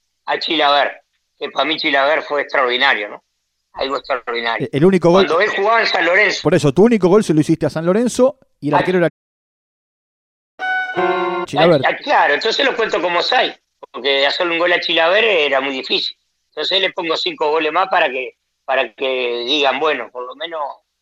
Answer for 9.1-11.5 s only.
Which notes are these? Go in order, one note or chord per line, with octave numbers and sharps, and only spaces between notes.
F#5
F3 F#3 F4 C5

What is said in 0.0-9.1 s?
A Chilaver, que para mí Chilaver fue extraordinario, ¿no? Algo extraordinario. El único gol. Cuando él jugaba en San Lorenzo. Por eso, tu único gol se lo hiciste a San Lorenzo y el arquero era